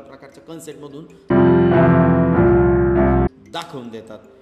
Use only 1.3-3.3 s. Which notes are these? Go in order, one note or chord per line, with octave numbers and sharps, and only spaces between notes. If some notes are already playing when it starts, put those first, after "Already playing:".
Already playing: F2 C3 F3 G3
F2 C3 E3
C2 A#2 F3
C2 C3 F3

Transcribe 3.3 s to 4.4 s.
दाखवून देतात.